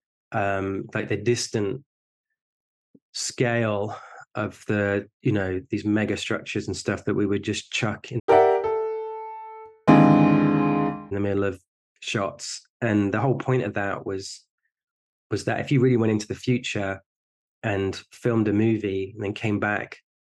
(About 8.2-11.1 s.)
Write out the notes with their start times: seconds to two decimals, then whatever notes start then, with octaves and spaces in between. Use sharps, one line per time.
8.28 G4 A#4 D5 E5 F#5
8.64 A4
9.87 D#2 G#2 D3 E3 G#3 C4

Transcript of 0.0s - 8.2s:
um, like the distant scale of the you know these mega structures and stuff that we would just chuck in